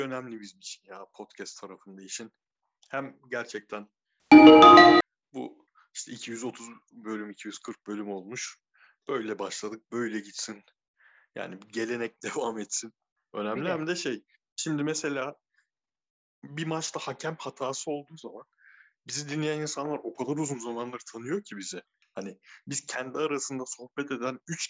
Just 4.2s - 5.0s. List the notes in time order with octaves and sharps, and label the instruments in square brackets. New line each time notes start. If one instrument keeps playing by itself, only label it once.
[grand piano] D#4 [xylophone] G#5
[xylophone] A#4
[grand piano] F4 [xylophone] D#6
[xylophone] F5